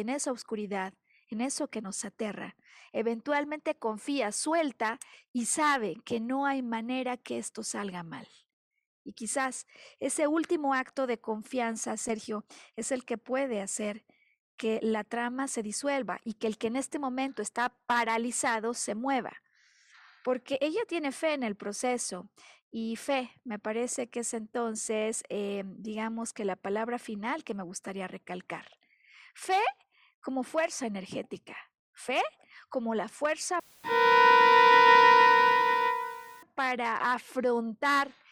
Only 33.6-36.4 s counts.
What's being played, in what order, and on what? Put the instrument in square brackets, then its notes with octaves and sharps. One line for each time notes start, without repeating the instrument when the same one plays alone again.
[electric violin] A#4 B4